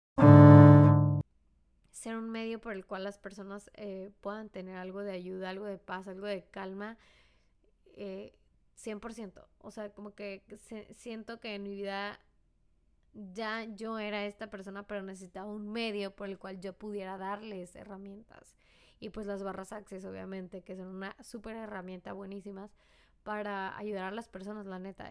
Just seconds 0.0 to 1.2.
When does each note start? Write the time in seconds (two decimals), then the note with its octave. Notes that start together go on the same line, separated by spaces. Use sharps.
0.19 G#2 D3